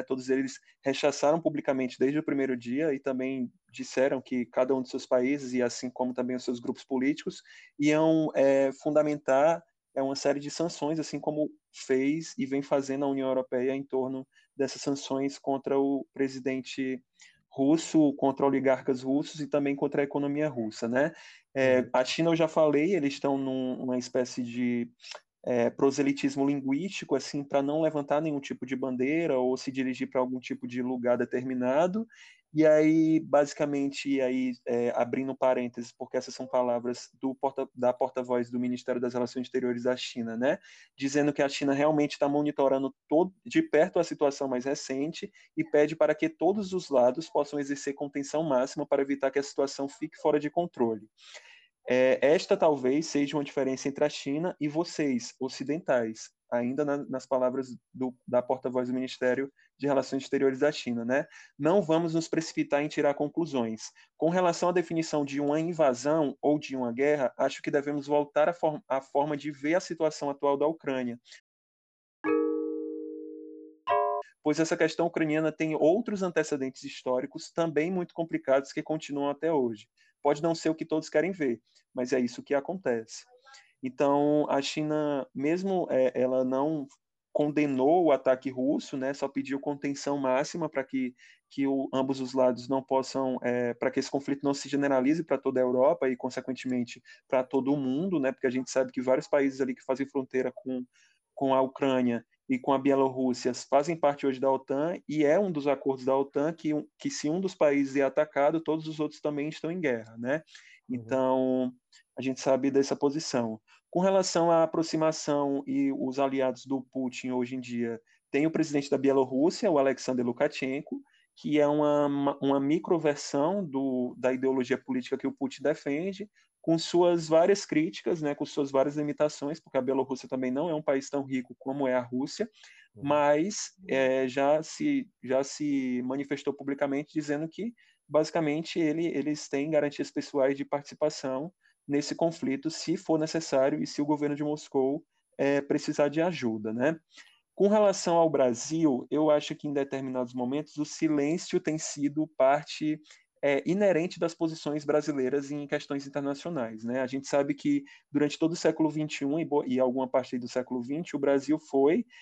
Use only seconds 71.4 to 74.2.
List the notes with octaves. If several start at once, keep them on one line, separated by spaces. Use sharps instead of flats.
D#4 G#4 A#4
G#4 D5 F5 B5 C6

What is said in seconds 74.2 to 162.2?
pois essa questão ucraniana tem outros antecedentes históricos também muito complicados que continuam até hoje. Pode não ser o que todos querem ver, mas é isso que acontece. Então, a China, mesmo é, ela não condenou o ataque russo, né, só pediu contenção máxima para que, que o, ambos os lados não possam, é, para que esse conflito não se generalize para toda a Europa e, consequentemente, para todo o mundo, né, porque a gente sabe que vários países ali que fazem fronteira com, com a Ucrânia e com a Bielorrússia fazem parte hoje da OTAN e é um dos acordos da OTAN que, que se um dos países é atacado, todos os outros também estão em guerra, né? Uhum. Então, a gente sabe dessa posição. Com relação à aproximação e os aliados do Putin hoje em dia, tem o presidente da Bielorrússia, o Alexander Lukashenko, que é uma, uma microversão do, da ideologia política que o Putin defende, com suas várias críticas, né, com suas várias limitações, porque a Bielorrússia também não é um país tão rico como é a Rússia, uhum. mas é, já, se, já se manifestou publicamente dizendo que, basicamente, ele, eles têm garantias pessoais de participação nesse conflito, se for necessário e se o governo de Moscou é, precisar de ajuda, né? Com relação ao Brasil, eu acho que em determinados momentos o silêncio tem sido parte é, inerente das posições brasileiras em questões internacionais. Né? A gente sabe que durante todo o século XXI e, e alguma parte do século XX, o Brasil foi